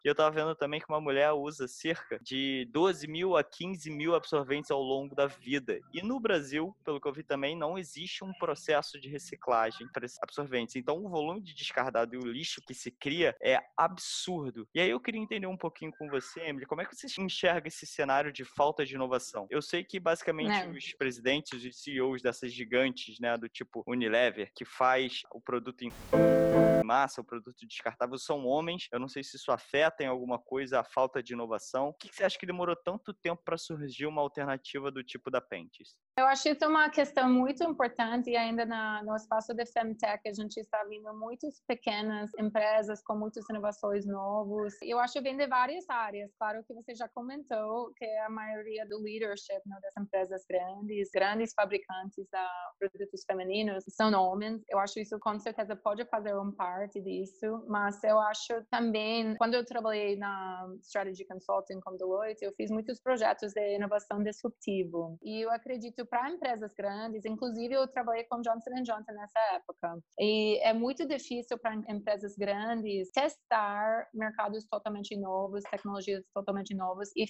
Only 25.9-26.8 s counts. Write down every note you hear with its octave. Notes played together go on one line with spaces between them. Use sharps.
E3 A3 C4
E3 A3 C4